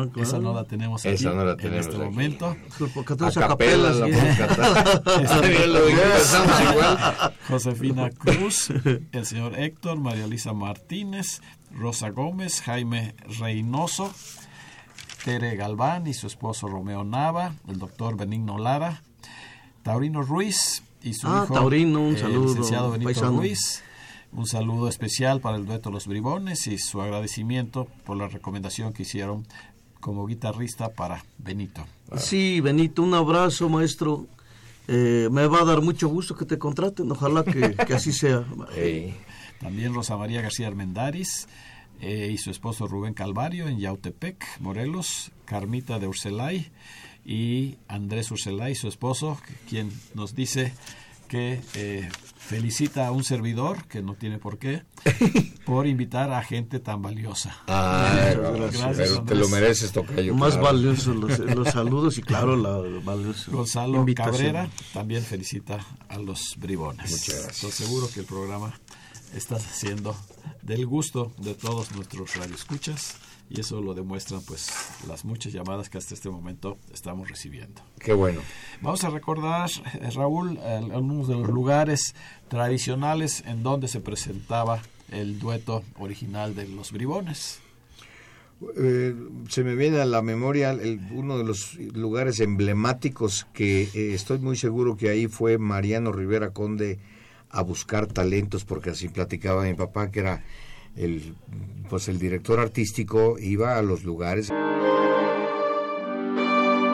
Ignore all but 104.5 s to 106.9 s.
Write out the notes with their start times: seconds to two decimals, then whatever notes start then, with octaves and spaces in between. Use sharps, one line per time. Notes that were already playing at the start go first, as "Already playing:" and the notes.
Already playing: D#3 G#3 D4
104.79 C5
105.19 D5
105.97 G3 B3 D4
106.36 D5